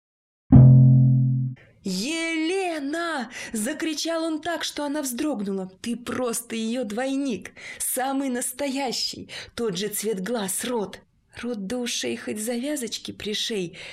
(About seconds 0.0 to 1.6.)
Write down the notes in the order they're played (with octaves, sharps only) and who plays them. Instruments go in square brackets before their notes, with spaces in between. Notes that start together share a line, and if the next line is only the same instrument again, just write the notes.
[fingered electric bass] C3 A3 C4